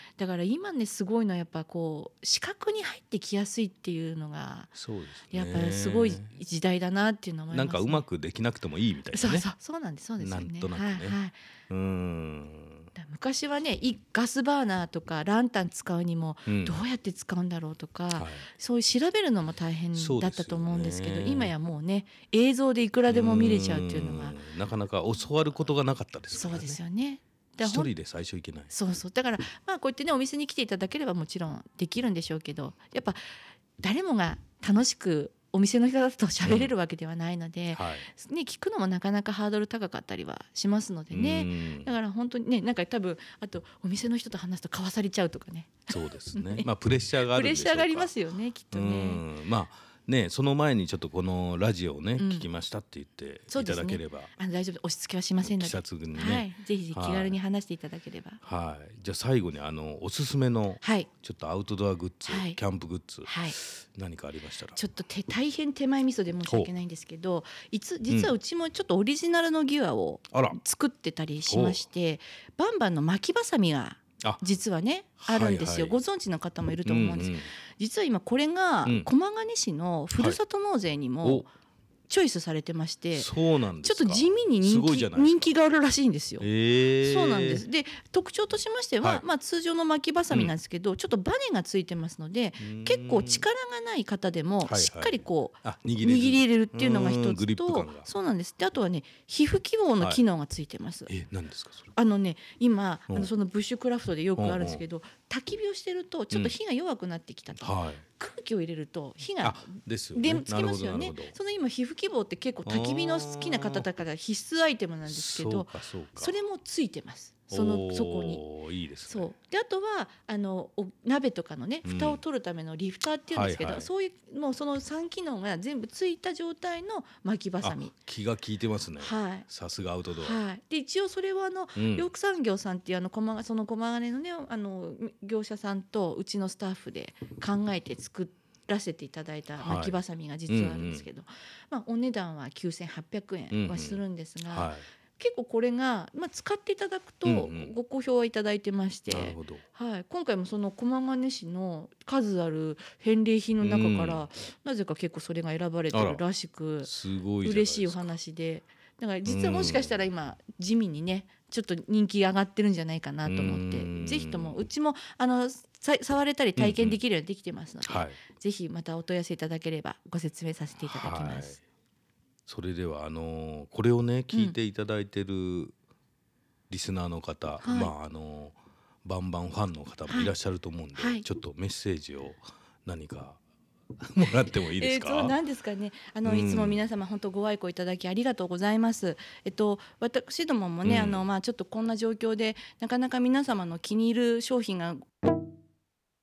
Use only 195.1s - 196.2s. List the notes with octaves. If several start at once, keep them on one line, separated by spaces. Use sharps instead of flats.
G2 B2 D#3 E4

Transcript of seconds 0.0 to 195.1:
だから今ねすごいのはやっぱこう視覚に入ってきやすいっていうのがそうです、ね、やっぱりすごい時代だなっていうの思います、ね、なんかうまくできなくてもいいみたいな、ね、そうそうそうなんですそうです。よね。なんとなくね。はいはい、うん。昔はねガスバーナーとかランタン使うにもどうやって使うんだろうとか、うんはい、そういう調べるのも大変だったと思うんですけど、ね、今やもうね映像でいくらでも見れちゃうっていうのがなかなか教わることがなかったですからね。そうですよね一人で最初いけない。そうそう。だからまあこうやってねお店に来ていただければもちろんできるんでしょうけどやっぱ誰もが楽しくお店の人だと喋れるわけではないので、うんはい、ね、聞くのもなかなかハードル高かったりはしますのでね。だから本当にねなんか多分あとお店の人と話すと買わされちゃうとかね。そうですね。まあプレッシャーがある プレッシャーがありますよねきっとね。まあね、その前にちょっとこのラジオをね、うん、聞きましたって言っていただければ、ね、あの大丈夫押し付けはしませんので。気さにね、はい、ぜひ気軽に話していただければ。はい、じゃあ最後にあのおすすめの、はい、ちょっとアウトドアグッズ、はい、キャンプグッズ、はい、何かありましたら。ちょっとて大変手前味噌で申し訳ないんですけどいつ実はうちもちょっとオリジナルのギアを作ってたりしまして、バンバンの巻きばさみが実はねあるんですよ、はいはい、ご存知の方もいると思うんです、うんうん、実は今これが駒ヶ根市のふるさと納税にもチョイスされてましてそうなんちょっと地味に人気人気があるらしいんですよ。えー、そうなんです。で特徴としましては、はい、まあ、通常の巻きばさみなんですけど、うん、ちょっとバネがついてますので結構力がない方でもしっかりこう、はいはい、握り入れるっていうのが一つとそうなんです。であとはね皮膚希望の機能がついてます。え何ですかそれあのね今あのそのブッシュクラフトでよくあるんですけど焚き火をしてるとちょっと火が弱くなってきたと。うんはい空気を入れると火がですよ、ね、つきますよね。その今皮膚希望って結構焚き火の好きな方だから必須アイテムなんですけどそれもついてますそのそこに。いいです、ね、そう。であとはあのお鍋とかのね蓋を取るためのリフターっていうんですけど、うんはいはい、そういうもうその3機能が全部ついた状態の巻きばさみ気が利いてますね。はい。さすがアウトドア、はい、で一応それはあの、うん、養蚕業さんっていうあの駒その駒金のねあの業者さんとうちのスタッフで考えて作ってらせていただいた巻きばさみが実はあるんですけど、はい うんうん、まあ、お値段は9800円はするんですが、うんうんはい、結構これが、まあ、使っていただくとご好評はいただいてまして、うんうん、はい、今回もその駒ヶ根市の数ある返礼品の中から、うん、なぜか結構それが選ばれてるらしくすごい嬉しいお話で。だから実はもしかしたら今地味にねちょっと人気上がってるんじゃないかなと思ってぜひともうちもあの触れたり体験できるようにできてますので、うんうん。はい、ぜひまたお問い合わせいただければご説明させていただきます。はい、それではあのこれをね聞いていただいてるリスナーの方、うん、まああのバンバンファンの方もいらっしゃると思うんで、はい、ちょっとメッセージを何かもらってもいいですか？えー、なんですかね。あの、うん、いつも皆様本当ご愛顧いただきありがとうございます。えっと私どももね、うん、あのまあちょっとこんな状況でなかなか皆様の気に入る商品が